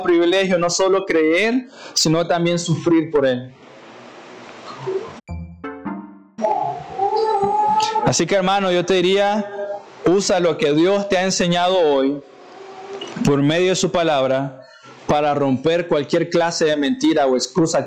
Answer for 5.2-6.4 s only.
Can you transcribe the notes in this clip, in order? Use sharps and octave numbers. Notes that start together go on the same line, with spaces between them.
E2 F3 D7
C#4 A4 C5 F#5
G3 A3 D4 D#4 F4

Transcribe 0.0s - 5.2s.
privilegio no solo creer, sino también sufrir por Él.